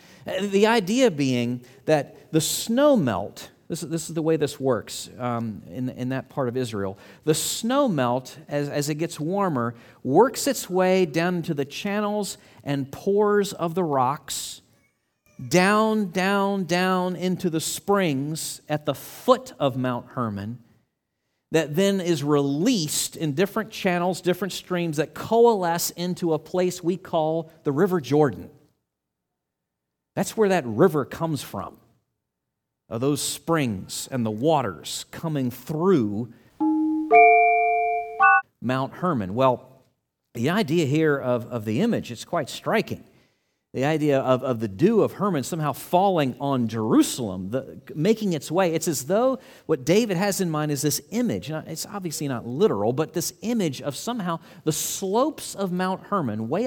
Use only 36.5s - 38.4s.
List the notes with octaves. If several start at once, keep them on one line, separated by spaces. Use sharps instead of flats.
D#4
A4 F5 C#7 D7
G5 C#6 D6 F#6 E7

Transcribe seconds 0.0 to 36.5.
The idea being that the snow melt this, this is the way this works um, in, in that part of Israel. The snow melt, as, as it gets warmer, works its way down into the channels and pores of the rocks, down, down, down into the springs at the foot of Mount Hermon, that then is released in different channels, different streams that coalesce into a place we call the River Jordan. That's where that river comes from those springs and the waters coming through